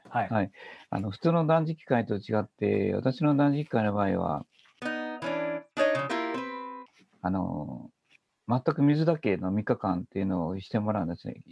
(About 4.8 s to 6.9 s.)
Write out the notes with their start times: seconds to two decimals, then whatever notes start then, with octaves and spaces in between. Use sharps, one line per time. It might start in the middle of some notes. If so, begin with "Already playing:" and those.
4.82 B3 D#4
5.22 E3 C#4 D4
5.77 D4 D#4 C#5 D#5
5.95 C#3 F3
6.09 A#3 E4 F4 G4 A#4
6.34 C4 B4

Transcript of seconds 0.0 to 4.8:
はい。はい。あの、普通の断食会と違って、私の断食会の場合は、